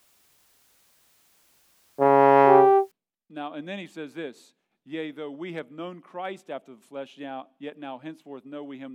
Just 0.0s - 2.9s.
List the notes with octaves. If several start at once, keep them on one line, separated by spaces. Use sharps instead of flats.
C#3
G4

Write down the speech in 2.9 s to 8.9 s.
now, and then he says this Yea, though we have known Christ after the flesh, yet now henceforth know we him